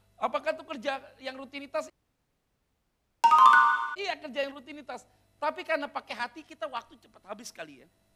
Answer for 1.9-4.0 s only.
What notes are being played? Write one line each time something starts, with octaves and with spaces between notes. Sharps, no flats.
A#5
D#6
C6
D6
F#6